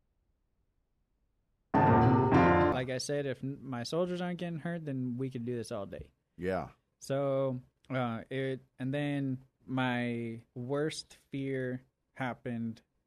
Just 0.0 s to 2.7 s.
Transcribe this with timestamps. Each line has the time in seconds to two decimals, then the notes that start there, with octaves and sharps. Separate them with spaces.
1.74 G#1 C#3 A5
1.86 E1 A#2
2.03 C3
2.32 F2 D3 F4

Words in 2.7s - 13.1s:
like I said, if my soldiers aren't getting hurt, then we could do this all day. Yeah. So uh, it and then my worst fear happened,